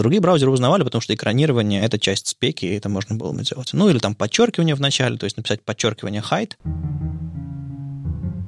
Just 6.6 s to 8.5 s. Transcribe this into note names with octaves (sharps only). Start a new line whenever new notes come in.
E2 D#3
D3
E2 D#3
C#3
C#3
E2 G2 E3
F2 F3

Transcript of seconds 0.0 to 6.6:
А другие браузеры узнавали, потому что экранирование– это часть спеки, и это можно было бы делать. Ну, или там подчеркивание в начале, то есть написать подчеркивание height.